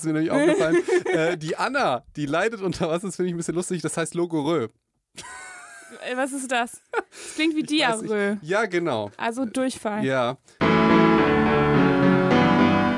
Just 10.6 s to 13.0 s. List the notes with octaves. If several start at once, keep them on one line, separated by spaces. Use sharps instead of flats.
F#2 E3 A3 E4
F#2 E3 A3 E4
D2 D3 A3
D2 D3 A3
C#3 F#3 C#4
C#3 F#3 C#4
G2 E3 B3
G2 E3 B3